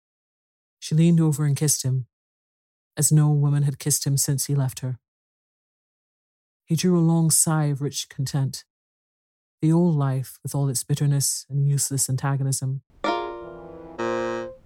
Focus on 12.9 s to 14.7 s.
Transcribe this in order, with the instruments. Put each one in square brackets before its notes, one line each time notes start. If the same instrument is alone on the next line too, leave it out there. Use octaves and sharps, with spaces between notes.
[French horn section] F#2 G#3 [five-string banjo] F4 A#4 D5
[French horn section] F2 E3
[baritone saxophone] A#2 [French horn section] C5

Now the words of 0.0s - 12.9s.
She leaned over and kissed him, as no woman had kissed him since he left her. He drew a long sigh of rich content. The old life, with all its bitterness and useless antagonism